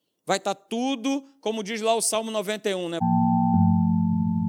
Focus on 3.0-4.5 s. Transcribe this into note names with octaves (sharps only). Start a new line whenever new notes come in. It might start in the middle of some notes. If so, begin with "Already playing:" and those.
Already playing: A2 F3 A#3 G5 A5
G2 F3 A3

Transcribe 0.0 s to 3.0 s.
Vai estar tá tudo, como diz lá o Salmo 91, né?